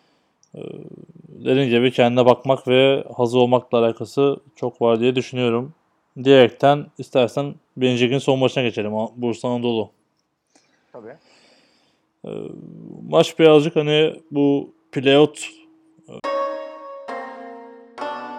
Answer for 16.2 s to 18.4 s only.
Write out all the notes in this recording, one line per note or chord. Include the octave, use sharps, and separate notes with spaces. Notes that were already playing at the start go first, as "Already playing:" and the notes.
D#4 C#5
A#3 C4
B2 D4